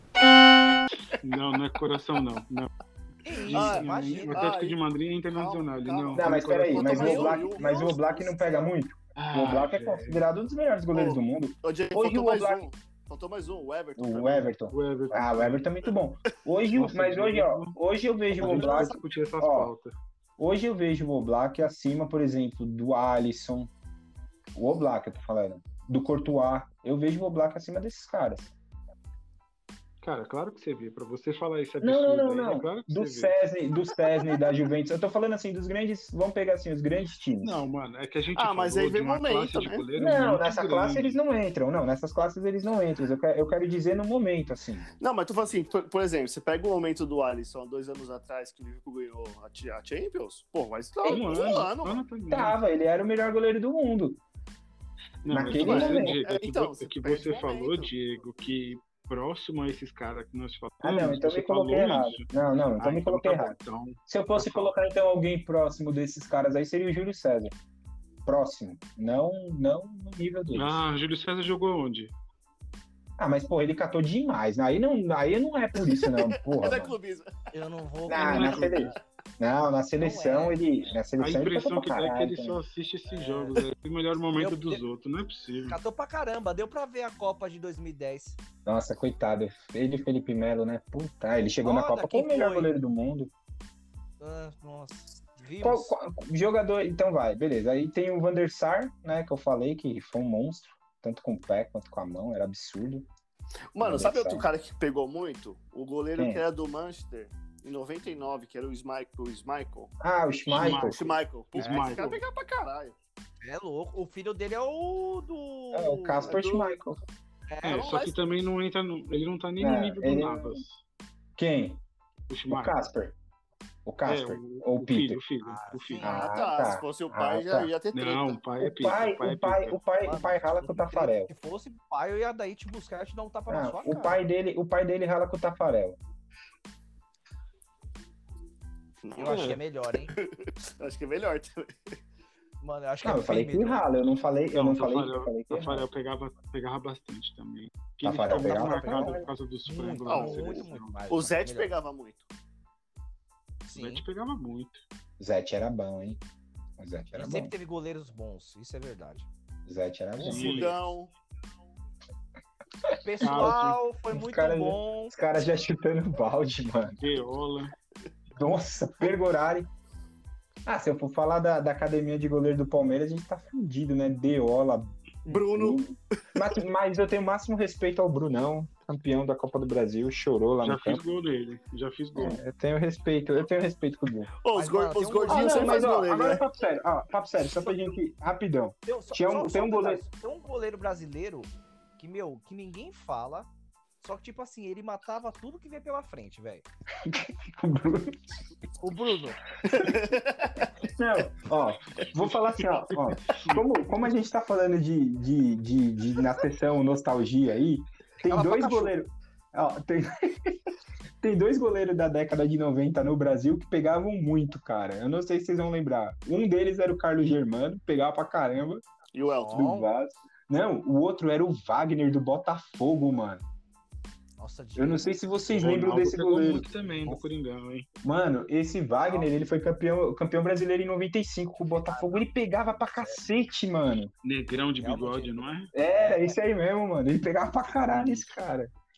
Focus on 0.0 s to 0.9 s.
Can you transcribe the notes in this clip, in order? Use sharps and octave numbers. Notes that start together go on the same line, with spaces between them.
C4 F#5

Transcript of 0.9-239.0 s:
Não, não é coração, não. não. Que isso, Ah, O imagina. Atlético Ah, de Madrid é internacional. calma, Não, Não, mas não é peraí, mas o Oblak, o- mas o Oblak não pega muito. Ah, O Oblak é considerado um dos melhores goleiros do mundo. Hoje o Oblak- um. Faltou mais um, o Everton. O também. Everton. O Everton. Ah, o Everton é muito bom. Hoje, Nossa, mas hoje, ó, Diego. hoje eu vejo o Oblak, ó, hoje eu vejo o Oblak acima, por exemplo, do Alisson. O Oblak, eu tô falando. Do Courtois. Eu vejo o Oblak acima desses caras. Cara, claro que você vê. Pra você falar isso Não, absurdo não, não, aí, não. é claro que Do você. Cesny, do Cesny, da Juventus. Eu tô falando assim, dos grandes. Vamos pegar assim, os grandes times. Não, mano, é que a gente Ah, mas falou aí vem de uma momento, classe de né? goleiro Não, nessa grande. classe eles não entram. Não, nessas classes eles não entram. Eu quero, eu quero dizer no momento, assim. Não, mas tu fala assim, por, por exemplo, você pega o momento do Alisson há dois anos atrás que o Liverpool ganhou a, a Champions, pô, mas tá Um um ano, ano, um mano. ano também. Tava, ele era o melhor goleiro do mundo. Não, mas naquele você, momento. Diego, é que, Então, você é que você o falou, momento. Diego, que próximo a esses caras que nós falamos. Ah, não, então você me coloquei errado. isso. Não, não, então Ah, me coloquei tá bom. errado. Então, Se eu fosse Tá falando. colocar então alguém próximo desses caras aí, seria o Júlio César. Próximo. Não, não no nível deles. Ah, ah, Júlio César jogou onde? mas pô, ele catou demais. Aí não, aí não é por isso, não. Porra, É da clubismo. Eu não vou. Na, não na, é. Não, na seleção Não é. ele. Na A seleção ele impressão que dá é que ele só assiste esses jogos. É o melhor momento Eu- dos eu- outros, não é possível. Catou pra caramba, deu pra ver a Copa de 2010. Nossa, coitado. Ele e Felipe Melo, né? Puta, ele chegou na Olha Copa como o melhor foi. goleiro do mundo. Ah, nossa. Qual- qual- jogador, então vai, beleza. Aí tem o Van der Sar, né, que eu falei que foi um monstro, tanto com o pé quanto com a mão, era absurdo. Mano, sabe outro cara que pegou muito? O goleiro Quem? que era do Manchester, em 99, que era o Schmeichel. O Schmeichel. Ah, o Schmeichel. O Schmeichel. Pô, É. Esse cara pegava pra caralho. É louco. O filho dele é o do. É, o Casper é do- Schmeichel. É, É, só que também não entra no, ele não tá nem É, no nível do ele- Navas. Quem? O O. Casper. O Casper. É, o, Ou o o Peter. filho, o filho, Ah, o filho. Ah, Ah, tá. tá. Se fosse o pai, Ah, já tá. ia ter treta. Não, o pai é O Peter. pai, o pai é o pai, Peter. o pai, Mano, o pai rala com o Tafarel. Se fosse pai, eu ia daí te buscar e te dar um tapa na Ah, sua o cara. pai dele, o pai dele rala com o Tafarel. Não, Eu acho que é melhor, hein? acho que é melhor também. Mano, eu acho que Não, é eu falei que rala, eu não falei, eu não, falei, Tafarel, eu falei que. Tafarel pegava, pegava bastante também. Que Tafarel pegava muito marcado por causa dos Muito, frangos Ah, lá muito, seleção. muito mais. O Zete melhor. pegava muito. O Sim. Zete pegava muito. Zete era bom, hein? O Zete era Ele bom. sempre teve goleiros bons, isso é verdade. Zete era bom. Sidão. Pessoal, foi Os muito caras- bom. Os caras já chutando balde, mano. Deola. Nossa, Pergorari. Ah, se eu for falar da, da academia de goleiro do Palmeiras, a gente tá fudido, né? Deola. Bruno. Mas, mas eu tenho o máximo respeito ao Brunão, campeão da Copa do Brasil, chorou lá Já no fiz campo. gol nele. Já fiz gol. É, eu tenho respeito, eu tenho respeito com o Bruno. Ô, os, gordinhos Ah, não, sempre mas fazem ó, goleiro, agora né? papo sério, ó, papo sério, só pra gente, rapidão. Tem, só- Tinha um- só- tem só um goleiro- Tem um goleiro brasileiro que, meu, que ninguém fala. Só que, tipo assim, ele matava tudo que vê pela frente, velho. O Bruno- O Bruno. Não, ó, vou falar assim, ó, ó, como, como a gente tá falando de, de, de, de- na sessão nostalgia aí, tem Cala a dois goleiros, ó, tem, tem dois goleiros da década de 90 no Brasil que pegavam muito, cara, eu não sei se vocês vão lembrar, um deles era o Carlos Germano, pegava pra caramba, E o Elton. do Bom. Vasco, não, o outro era o Wagner do Botafogo, mano, Nossa, eu não sei se vocês lembram desse pegou goleiro. muito também do Coringão, hein? Mano, esse Wagner, ele foi campeão, campeão brasileiro em 95 com o Botafogo. Ele pegava pra cacete, mano. Negrão de bigode, não é? Era, esse aí mesmo, mano. Ele pegava pra caralho esse cara.